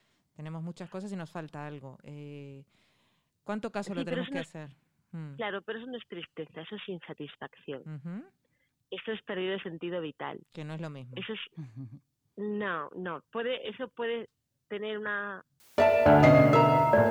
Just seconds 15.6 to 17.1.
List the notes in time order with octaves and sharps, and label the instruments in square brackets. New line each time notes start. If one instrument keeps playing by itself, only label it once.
[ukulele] A#4 E5 A5 [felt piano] D5
[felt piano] D2 A3 G#5 [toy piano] D5
[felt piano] B2 D3 C7 [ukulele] C#4 D#5
[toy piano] A#4 [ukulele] E5 A#5
[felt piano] A#2 A3 [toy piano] D5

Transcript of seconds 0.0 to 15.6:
Tenemos muchas cosas y nos falta algo. Eh, ¿Cuánto caso lo tenemos que hacer? Mm. Claro, pero eso no es tristeza, eso es insatisfacción. Eso es pérdida de sentido vital. Que no es lo mismo. Eso es... No, no. Puede, eso puede tener una,